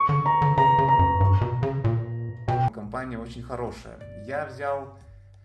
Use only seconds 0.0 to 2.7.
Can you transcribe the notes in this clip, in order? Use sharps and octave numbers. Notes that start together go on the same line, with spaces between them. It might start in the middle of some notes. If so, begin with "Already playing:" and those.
Already playing: C#6
D3
A#5
D3
C#3 A#5
C#3
A#5
F#2
G2
B2
C#3
A#2
B2 G5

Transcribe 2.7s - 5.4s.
компания очень хорошая. Я взял,